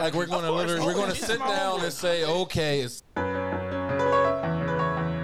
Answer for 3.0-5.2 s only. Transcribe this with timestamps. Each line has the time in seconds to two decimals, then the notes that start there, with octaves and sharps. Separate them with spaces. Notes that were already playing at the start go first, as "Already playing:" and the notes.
3.16 F#2 B4
3.35 C#4
3.52 F#2
3.71 C#4
3.89 C#3
3.99 B4
4.06 C#4
4.12 C#5
4.24 C#4 E5
4.43 E2
4.61 C#3
4.68 B4
4.79 E2 C#5
4.97 E2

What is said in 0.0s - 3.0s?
Like we're going to Of literally, we're going to sit down and say, okay, it's